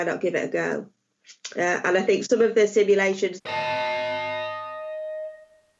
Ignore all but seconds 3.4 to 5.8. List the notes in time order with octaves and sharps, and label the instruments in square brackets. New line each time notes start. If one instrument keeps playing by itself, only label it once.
[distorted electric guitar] D#5 A5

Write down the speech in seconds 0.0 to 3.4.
not give it a go? Uh, and I think some of the simulations